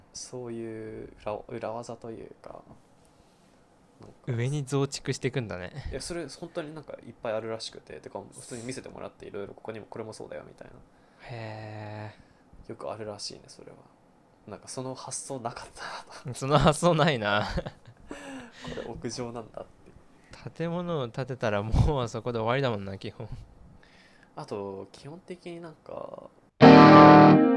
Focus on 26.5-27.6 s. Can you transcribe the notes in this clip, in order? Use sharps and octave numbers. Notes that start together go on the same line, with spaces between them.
D3 D#3 G3 A#3 C4 D#4